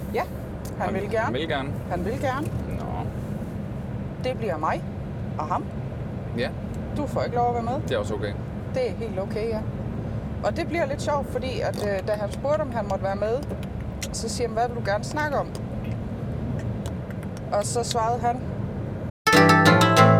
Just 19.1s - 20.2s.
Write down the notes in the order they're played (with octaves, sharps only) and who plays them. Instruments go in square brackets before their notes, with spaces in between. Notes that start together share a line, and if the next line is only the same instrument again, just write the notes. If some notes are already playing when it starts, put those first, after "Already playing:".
[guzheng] A4
G2 E3 G4
A4
A2 F3 F4
E4
A2 E3 C4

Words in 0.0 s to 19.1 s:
Ja, han, vil Han gerne. vil gerne. Han vil gerne. Nå. Det bliver mig og ham. Ja, Du får ikke lov at være med. det er også okay. Det er helt okay, ja. Og det bliver lidt sjovt, fordi at, øh, da han spurgte, om han måtte være med, så siger han, hvad vil du gerne snakke om? Og så svarede han,